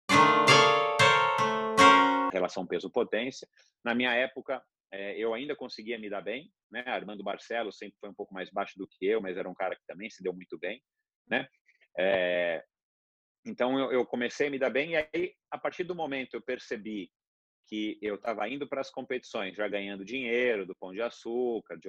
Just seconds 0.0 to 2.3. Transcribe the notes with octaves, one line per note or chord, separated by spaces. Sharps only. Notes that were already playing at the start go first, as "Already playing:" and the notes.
D#3 A3 D4 F4 D5
G#4 A4 C#5 D5 F5 A5
A4 A#4 C5 C#5 A5
A3
C#4 F#4 A#4 C5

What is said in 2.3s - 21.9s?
relação peso-potência. Na minha época, é, eu ainda conseguia me dar bem. Né? Armando Barcelos sempre foi um pouco mais baixo do que eu, mas era um cara que também se deu muito bem. Né? É, então eu comecei a me dar bem, e aí, a partir do momento eu percebi que eu estava indo para as competições, já ganhando dinheiro do Pão de Açúcar, de